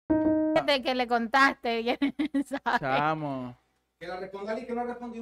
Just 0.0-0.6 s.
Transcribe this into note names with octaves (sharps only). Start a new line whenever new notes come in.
D#4
D#4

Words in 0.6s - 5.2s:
que, te- que le contaste. Chamo. Que la responda Ali, que no respondió.